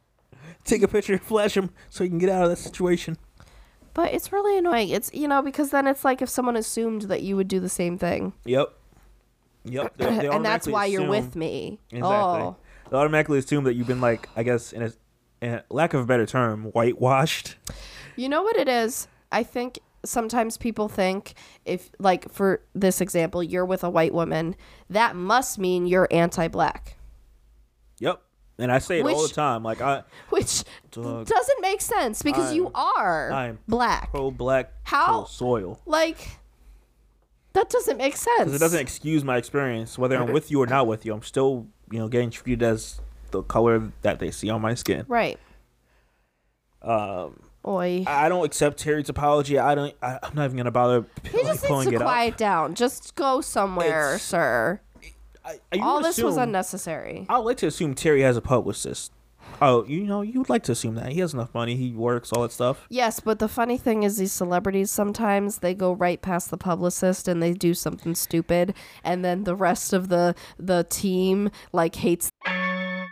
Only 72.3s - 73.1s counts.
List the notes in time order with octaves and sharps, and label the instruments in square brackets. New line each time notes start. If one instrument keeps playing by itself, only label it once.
[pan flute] F#3 [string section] C#6 A6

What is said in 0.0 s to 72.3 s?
Take a picture, flash him so you can get out of that situation. but it's really annoying it's you know because then it's like if someone assumed that you would do the same thing Yep. Yep. They- they and that's why you're with me Exactly. oh They automatically assume that you've been like, I guess, in a, in lack of a better term, whitewashed. You know what it is? I think sometimes people think if like for this example, you're with a white woman, that must mean you're anti-black, Yep. And I say it all the time. Like I which Dog. doesn't make sense because you I'm- are I'm black. pro black How- pro soil. like that doesn't make sense. Because it doesn't excuse my experience. Whether I'm with you or not with you, I'm still, you know, getting treated as the color that they see on my skin. right. Um, Oi. I don't accept Terry's apology. I don't. I, I'm not even gonna bother He just needs to quiet up. down. Just go somewhere, It's- sir. I, I, All this was unnecessary. I would like to assume Terry has a publicist. Oh, you know, you would like to assume that he has enough money. He works, all that stuff. Yes, but the funny thing is these celebrities sometimes they go right past the publicist and they do something stupid and then the rest of the the team like hates